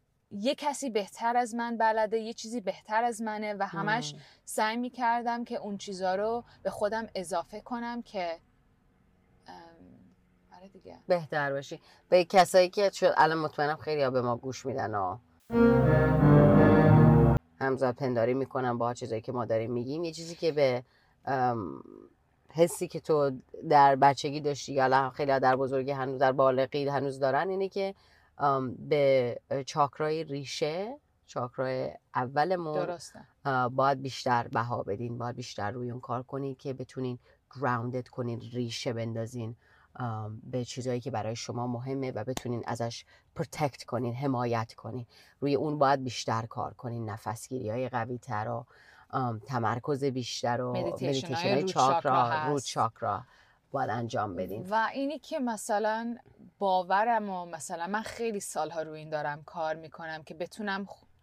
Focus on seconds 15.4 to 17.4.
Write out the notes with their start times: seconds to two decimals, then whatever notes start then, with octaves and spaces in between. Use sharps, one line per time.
15.52 C2 C3 A#3
15.86 D#3
16.20 G#1 G2 D3
16.53 D#3
16.87 C2 A#2